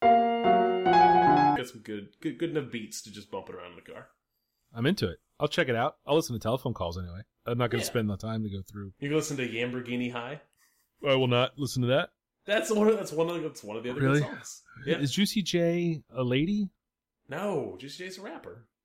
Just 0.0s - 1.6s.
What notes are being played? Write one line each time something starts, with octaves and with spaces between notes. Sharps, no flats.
A#3 F5
F#3 F5
F3 F#5
G#5
F#5
G#5
F#5
G#5
D3 F#5
G#5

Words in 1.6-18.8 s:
Got some good good good enough beats to just bump it around in the car. I'm into it. I'll check it out. I'll listen to telephone calls anyway. I'm not going to Yeah. spend the time to go through. You can listen to Yamborghini High. I will not listen to that. That's one. Of, that's one of the, that's one of the other Really? good songs. Yeah. Is Juicy J a lady? No, just Jay's a rapper.